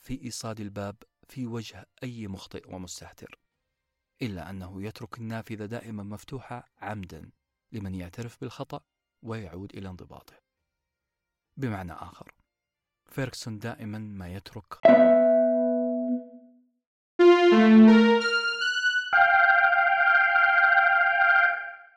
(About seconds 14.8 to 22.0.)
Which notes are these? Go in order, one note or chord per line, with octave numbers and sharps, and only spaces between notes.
B3 E5
F4
A3
A#4
F6
F#6
F5 G5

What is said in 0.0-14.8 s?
في إيصاد الباب في وجه أي مخطئ ومستهتر إلا أنه يترك النافذة دائما مفتوحة عمدا لمن يعترف بالخطأ ويعود إلى انضباطه. بمعنى آخر فيركسون دائما ما يترك